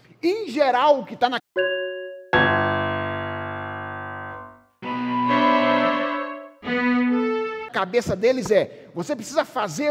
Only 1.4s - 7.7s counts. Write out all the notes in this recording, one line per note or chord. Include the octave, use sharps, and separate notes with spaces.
F#4 C#5 G#6 F7
G1 G#6
F#3 B3 B5
D4 C5 C#5 E5
B3
A4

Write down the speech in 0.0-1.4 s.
Em geral, o que está na